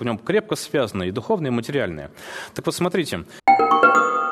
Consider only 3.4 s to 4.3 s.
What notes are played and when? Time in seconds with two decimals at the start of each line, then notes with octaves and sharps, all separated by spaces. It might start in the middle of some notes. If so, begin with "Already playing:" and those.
3.48 G5
3.59 A#4
3.71 C#6
3.83 B4
3.95 D#6